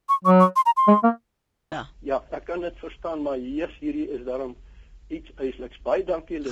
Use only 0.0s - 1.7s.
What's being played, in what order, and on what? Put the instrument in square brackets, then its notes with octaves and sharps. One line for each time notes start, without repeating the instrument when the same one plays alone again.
[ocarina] C#6
[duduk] F#3 [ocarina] C#6
[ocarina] C#6
C6
A#5
C6
[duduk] G#3
A#3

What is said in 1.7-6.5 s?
Ja, ja, ek kan dit verstaan, maar hier hierdie is daarom iets eisliks. Baie dankie Lynn.